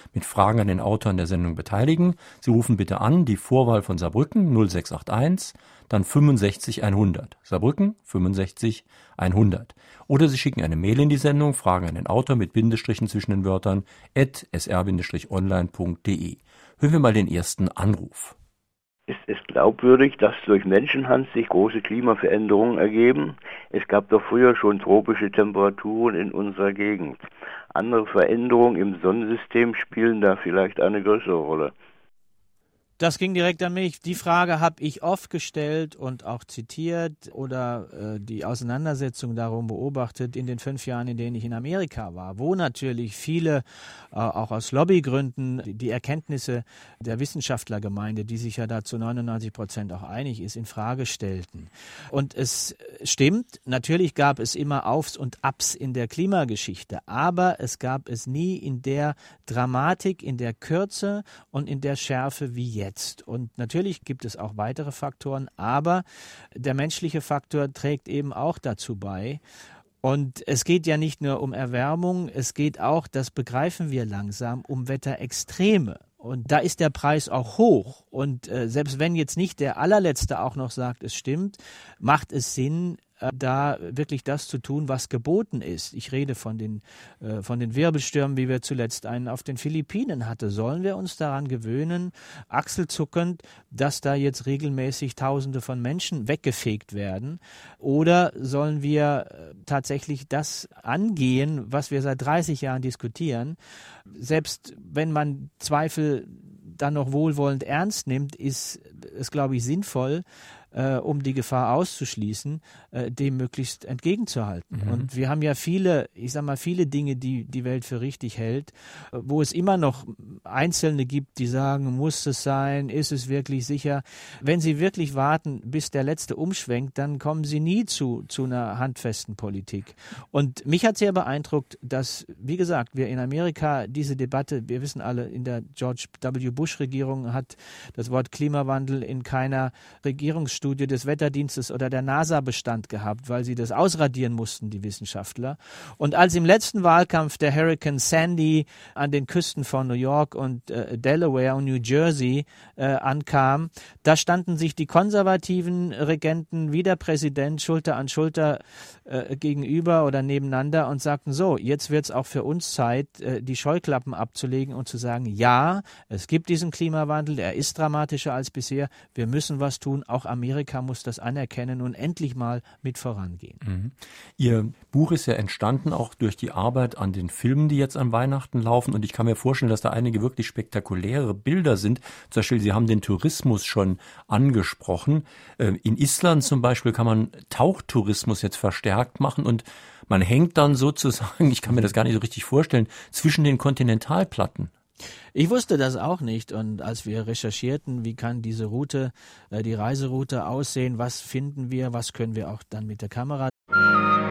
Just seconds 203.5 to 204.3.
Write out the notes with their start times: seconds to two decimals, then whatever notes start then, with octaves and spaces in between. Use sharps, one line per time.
203.72 G#2 D#3 F#3 F6
203.95 D#6